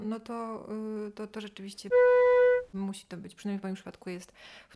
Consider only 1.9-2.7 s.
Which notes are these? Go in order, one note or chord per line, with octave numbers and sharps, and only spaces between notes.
B4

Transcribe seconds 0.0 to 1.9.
no to, y, to, to rzeczywiście